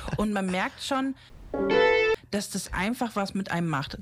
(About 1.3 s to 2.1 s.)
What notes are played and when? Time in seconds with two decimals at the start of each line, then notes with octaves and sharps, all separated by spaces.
1.54 G3 C#4
1.71 F4 A4 B4